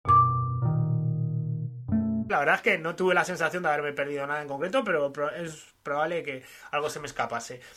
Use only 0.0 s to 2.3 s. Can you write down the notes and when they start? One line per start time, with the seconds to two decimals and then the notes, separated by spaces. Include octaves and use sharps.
0.05 D#1 F#2 B2 D6
0.62 A#2 D#3
1.88 F#2 A3